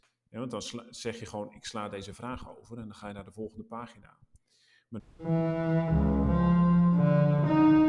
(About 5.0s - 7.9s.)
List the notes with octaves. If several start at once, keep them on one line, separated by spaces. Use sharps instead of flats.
E3
C#2
F3
D3
D#4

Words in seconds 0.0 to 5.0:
Want dan zeg je gewoon, ik sla deze vraag over en dan ga je naar de volgende pagina. Maar